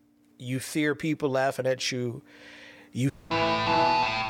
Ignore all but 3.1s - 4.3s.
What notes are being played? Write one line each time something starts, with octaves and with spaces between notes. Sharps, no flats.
A2 E3
B2 E3
A2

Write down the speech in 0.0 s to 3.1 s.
you fear people laughing at you, you